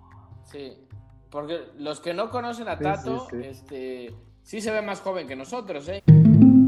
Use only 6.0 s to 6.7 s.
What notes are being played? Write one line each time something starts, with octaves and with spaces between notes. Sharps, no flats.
A2 D#3
A3
A2
C4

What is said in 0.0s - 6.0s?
Sí, porque los que no conocen a Sí, Tato, sí, sí. este, sí se ve más joven que nosotros, ¿eh?